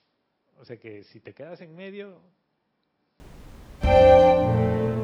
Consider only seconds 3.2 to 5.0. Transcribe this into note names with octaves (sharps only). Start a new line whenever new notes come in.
F2 C4 D4 G5
A#2 A3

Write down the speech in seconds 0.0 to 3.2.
O sea que si te quedas en medio,